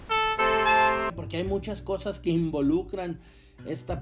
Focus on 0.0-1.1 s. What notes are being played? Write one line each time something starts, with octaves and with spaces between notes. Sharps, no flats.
A4
C3 A3 C4 A4
A5